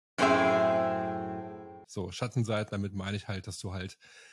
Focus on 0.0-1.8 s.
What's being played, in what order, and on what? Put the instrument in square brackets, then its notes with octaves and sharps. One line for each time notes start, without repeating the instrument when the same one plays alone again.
[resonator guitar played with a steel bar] F#2 A2 C4 D4 G#4 E5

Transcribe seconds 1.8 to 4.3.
So Schattenseiten, damit meine ich halt, dass du halt